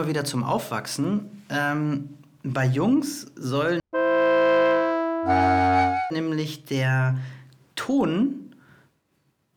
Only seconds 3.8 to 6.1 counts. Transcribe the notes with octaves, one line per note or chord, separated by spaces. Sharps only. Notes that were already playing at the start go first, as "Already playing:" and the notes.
E4 C5
F#2 F#5 G#5 F6